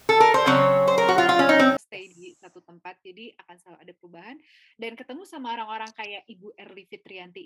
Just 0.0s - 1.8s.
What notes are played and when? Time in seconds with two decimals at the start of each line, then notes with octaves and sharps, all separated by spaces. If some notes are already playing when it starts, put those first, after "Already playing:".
0.09 A4
0.20 A#4
0.34 C5
0.46 C#3 F#3 C4 C#5
0.87 C5
0.98 A#4
1.08 F#4
1.18 F4
1.29 F4
1.39 C#4
1.49 D#4
1.59 C4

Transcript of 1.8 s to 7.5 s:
stay yes. di satu tempat jadi akan selalu ada perubahan. Dan ketemu sama orang-orang kayak Ibu Erli Fitrianti